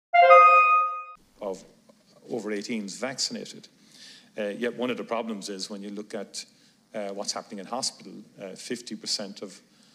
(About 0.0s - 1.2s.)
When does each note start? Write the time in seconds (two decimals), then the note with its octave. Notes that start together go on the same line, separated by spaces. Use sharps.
0.14 F5
0.22 C5
0.30 D#6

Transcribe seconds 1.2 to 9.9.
of over 18s vaccinated. Uh, yet one of the problems is when you look at uh, what's happening in hospital, uh, 50% of,